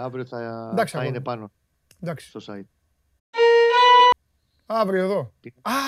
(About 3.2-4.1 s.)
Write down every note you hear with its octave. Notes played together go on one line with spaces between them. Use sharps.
A#4
B4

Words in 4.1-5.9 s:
Αύριο εδώ. Α,